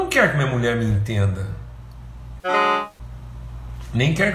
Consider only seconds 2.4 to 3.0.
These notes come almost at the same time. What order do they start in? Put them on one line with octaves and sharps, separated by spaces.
F#3 D3 G#3